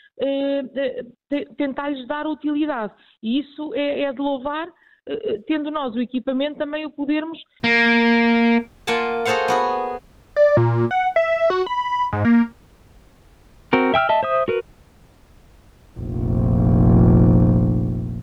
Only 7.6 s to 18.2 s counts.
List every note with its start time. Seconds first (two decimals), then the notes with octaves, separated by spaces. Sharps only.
7.64 A#3
8.87 A#3 F4 F#5 G#5 A5
9.25 F#4 G#4 A4 C5 F5 F#5
9.48 B3 F#4 G#4
10.36 D5
10.57 A#2
10.91 F#5
11.16 E5
11.50 F#4
11.66 B5
12.13 G#2
12.25 A#3
13.73 C4 F#4 A#4
13.94 E5 G5 E6 F6
14.09 D#5 E5 A5
14.23 C5 E5 D#6
14.48 F#4 A#4 B4
15.99 F1 A#1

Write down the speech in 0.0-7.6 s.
eh, tentar-lhes dar utilidade. E isso é, é de louvar, eh, tendo nós o equipamento, também o podermos